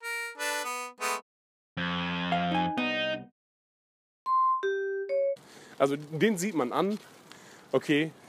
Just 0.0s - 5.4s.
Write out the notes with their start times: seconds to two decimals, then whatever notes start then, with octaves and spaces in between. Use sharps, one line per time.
0.03 A#4
0.38 D4 A4 B4
0.64 B3
1.00 G#3 A3 B3
1.77 F2
2.32 F5
2.51 D#4 G#5
2.78 C2 B3 D#4
4.26 C6
4.63 G4
5.09 C#5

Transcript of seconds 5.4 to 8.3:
Also den sieht man an, okay,